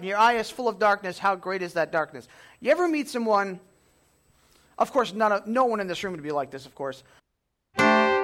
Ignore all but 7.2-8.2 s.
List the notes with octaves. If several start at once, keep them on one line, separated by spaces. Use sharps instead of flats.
A3 D4 G4 C5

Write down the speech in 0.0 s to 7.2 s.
And your eye is full of darkness, how great is that darkness? You ever meet someone, of course, of, no one in this room would be like this, of course.